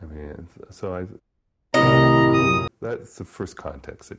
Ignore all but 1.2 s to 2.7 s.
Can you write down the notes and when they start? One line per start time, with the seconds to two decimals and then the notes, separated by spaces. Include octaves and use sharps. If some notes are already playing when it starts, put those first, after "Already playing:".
1.74 C2 A2 D#3 C4 E4 G4 D#5 A#5
2.34 F#2 A#2 D#6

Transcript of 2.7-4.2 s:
that's the first context that